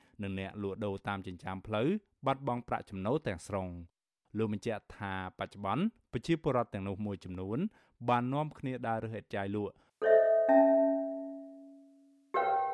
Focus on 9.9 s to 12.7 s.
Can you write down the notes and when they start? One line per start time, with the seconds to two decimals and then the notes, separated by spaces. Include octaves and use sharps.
10.02 A4 C5 C#5 D#5 E5
10.48 C#4 E5 A5
12.34 G4 A#4 B4 C#5 F5 G5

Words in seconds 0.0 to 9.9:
និងអ្នកលក់ដូរតាមចិញ្ចើមផ្លូវបាត់បង់ប្រាក់ចំណូលទាំងស្រុងលោកបញ្ជាក់ថាបច្ចុប្បន្នប្រជាពលរដ្ឋទាំងនោះមួយចំនួនបាននាំគ្នាដើររើសអេតចាយលក់